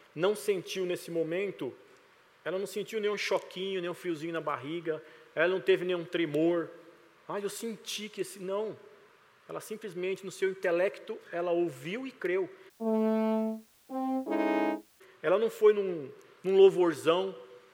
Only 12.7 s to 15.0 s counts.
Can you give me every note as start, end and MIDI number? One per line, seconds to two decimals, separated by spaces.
12.82 13.54 57
13.90 14.17 60
14.27 14.73 56
14.27 14.73 61
14.27 14.73 63
14.27 14.73 64
14.27 14.73 68
14.27 14.73 69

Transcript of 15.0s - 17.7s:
Ela não foi num, num louvorzão,